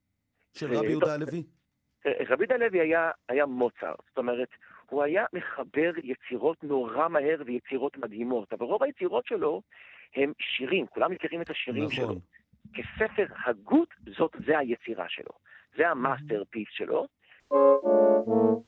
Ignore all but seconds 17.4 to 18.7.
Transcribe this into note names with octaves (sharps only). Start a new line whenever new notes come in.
C#4 G#4 C5 C#5
G#3 A3 D4 F4 C#5
A2 A3 A#3